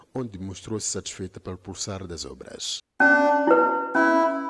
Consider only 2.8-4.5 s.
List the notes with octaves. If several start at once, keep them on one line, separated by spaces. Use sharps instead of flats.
C#4 D4
E4 B4
C#4 E4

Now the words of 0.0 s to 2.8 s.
onde mostrou-se satisfeita pelo pulsar das obras.